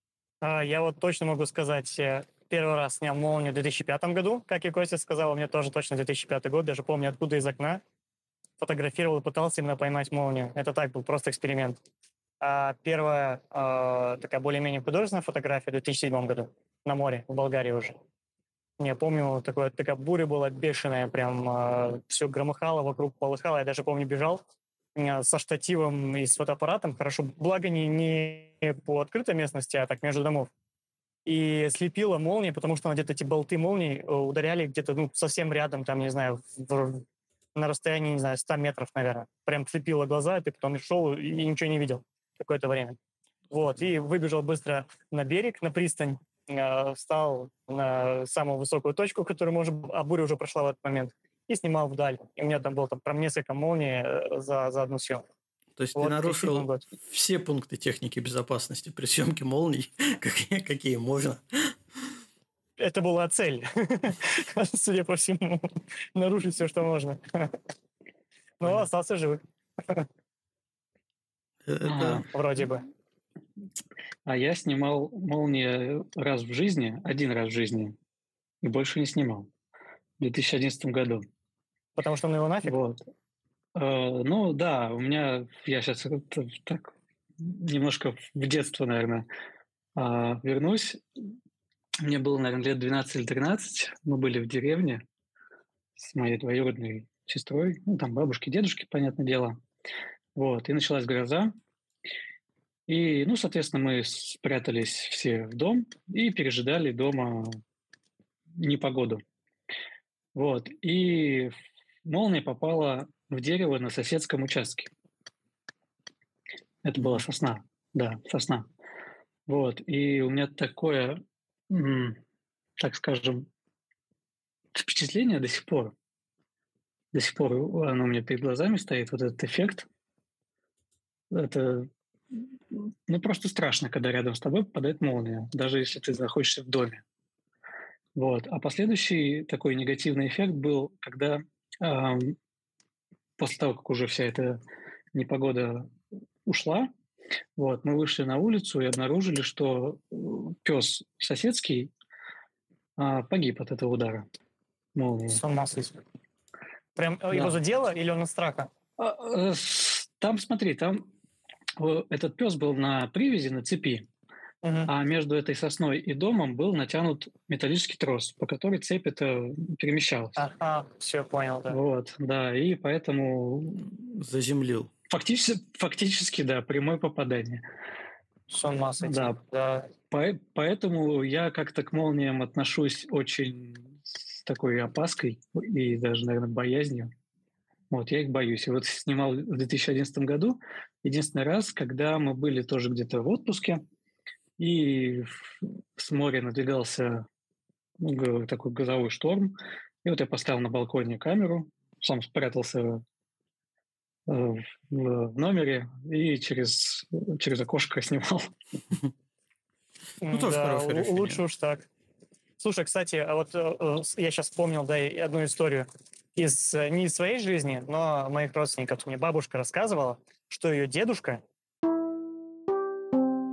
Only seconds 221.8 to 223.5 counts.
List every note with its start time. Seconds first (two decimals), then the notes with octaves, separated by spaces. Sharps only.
221.83 E4
222.68 G4
223.13 C4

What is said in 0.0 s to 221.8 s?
А, я вот точно могу сказать, э, первый раз снял молнию в 2005 году, как и Костя сказал, у меня тоже точно 2005 год, даже помню откуда из окна. Фотографировал и пытался именно поймать молнию. Это так был, просто эксперимент. А первая э, такая более-менее художественная фотография в 2007 году на море, в Болгарии уже. Я помню, такое, такая буря была бешеная, прям э, все громыхало, вокруг полыхало. Я даже помню, бежал со штативом и с фотоаппаратом. Хорошо, благо не, не по открытой местности, а так между домов. И слепила молния, потому что где-то эти болты молний э, ударяли где-то ну, совсем рядом, там, не знаю, в, на расстоянии, не знаю, 100 метров, наверное. Прям слепило глаза, и ты потом шел и ничего не видел какое-то время. Вот, и выбежал быстро на берег, на пристань, э, встал на самую высокую точку, которую, может, а буря уже прошла в этот момент, и снимал вдаль. И у меня там было там прям несколько молний э, за, за одну съемку. То есть вот, ты нарушил все пункты техники безопасности при съемке молний, какие, какие можно. Это была цель, судя по всему, нарушить все, что можно. Но остался живым. Это... Вроде бы. А я снимал молнии раз в жизни, один раз в жизни, и больше не снимал. В 2011 году. Потому что он его нафиг? Вот. Э, ну да, у меня, я сейчас так немножко в детство, наверное, а, вернусь. Мне было, наверное, лет 12 или 13. Мы были в деревне с моей двоюродной сестрой, ну, там бабушки, дедушки, понятное дело. Вот, и началась гроза. И, ну, соответственно, мы спрятались все в дом и пережидали дома непогоду. Вот, и молния попала в дерево на соседском участке. Это была сосна, да, сосна. Вот, и у меня такое, так скажем, впечатление до сих пор, до сих пор оно у меня перед глазами стоит, вот этот эффект– это ну, просто страшно, когда рядом с тобой попадает молния, даже если ты находишься в доме. Вот. А последующий такой негативный эффект был, когда после того, как уже вся эта непогода ушла, вот, мы вышли на улицу и обнаружили, что э, пес соседский э, погиб от этого удара молнии. С ума Прям да. его задело или он от страха? А, э, там, смотри, там этот пес был на привязи, на цепи, угу. а между этой сосной и домом был натянут металлический трос, по которой цепь это перемещалась. Ага, все понял, да. Вот, да, и поэтому... Заземлил. Фактически, фактически да, прямое попадание. С ума сойти. Да. да. По, поэтому я как-то к молниям отношусь очень с такой опаской и даже, наверное, боязнью. Вот, я их боюсь. И вот снимал в 2011 году, единственный раз, когда мы были тоже где-то в отпуске, и с моря надвигался ну, такой газовой шторм. И вот я поставил на балконе камеру, сам спрятался э, в номере и через, через окошко снимал. Ну, тоже да, лучше уж так. Слушай, кстати, а вот э, э, я сейчас вспомнил, да, одну историю из, не из своей жизни, но моих родственников. Мне бабушка рассказывала, что ее дедушка